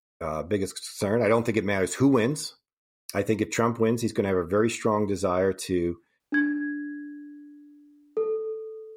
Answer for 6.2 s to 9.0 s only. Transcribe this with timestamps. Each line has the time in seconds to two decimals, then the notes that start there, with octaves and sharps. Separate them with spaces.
6.32 D4 G#6
8.17 A4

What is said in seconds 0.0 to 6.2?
uh, biggest concern. I don't think it matters who wins. I think if Trump wins, he's going to have a very strong desire to